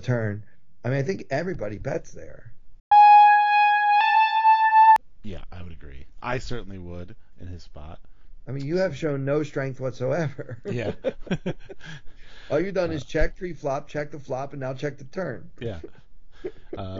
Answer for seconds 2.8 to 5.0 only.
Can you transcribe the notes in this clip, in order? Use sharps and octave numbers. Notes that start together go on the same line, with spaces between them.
G#5
A5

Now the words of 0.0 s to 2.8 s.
turn, I mean I think everybody bets there.